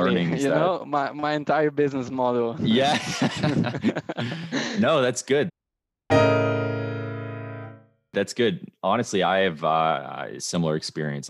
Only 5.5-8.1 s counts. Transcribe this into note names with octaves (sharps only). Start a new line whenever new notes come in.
A2 C#3 A#4 D#5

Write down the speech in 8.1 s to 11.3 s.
That's good. Honestly, I have uh, a similar experience.